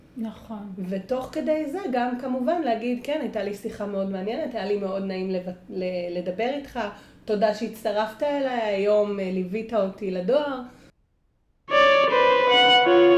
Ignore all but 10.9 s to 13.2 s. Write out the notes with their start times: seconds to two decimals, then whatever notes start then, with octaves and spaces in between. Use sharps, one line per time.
11.70 C#5 D5
12.10 B4 C5
12.50 F#5
12.84 F4 C#5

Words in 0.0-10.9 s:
נכון. ותוך כדי זה גם כמובן להגיד, כן, הייתה לי שיחה מאוד מעניינת, היה לי מאוד נעים לדבר איתך, תודה שהצטרפת אליי, היום אה, ליווית אותי לדואר.